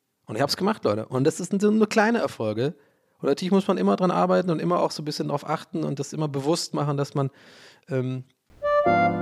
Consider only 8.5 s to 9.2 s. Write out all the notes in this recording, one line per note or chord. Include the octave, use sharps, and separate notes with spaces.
D5
G#2 F3 B3 D4 F5